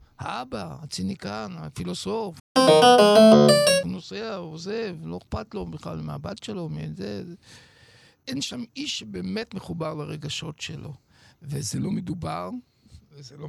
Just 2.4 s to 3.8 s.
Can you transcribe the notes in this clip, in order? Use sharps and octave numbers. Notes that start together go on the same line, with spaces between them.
C4
D#3
B3
G#3
A3
D2
D5
C#5